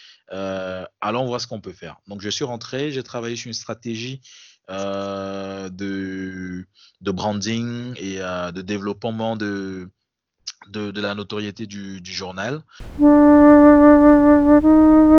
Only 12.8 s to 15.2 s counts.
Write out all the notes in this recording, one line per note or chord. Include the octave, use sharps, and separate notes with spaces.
D4
D#4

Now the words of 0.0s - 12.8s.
Euh, allons voir ce qu'on peut faire. Donc je suis rentré, j'ai travaillé sur une stratégie euh, de, branding et euh, de développement de, la notoriété du, journal,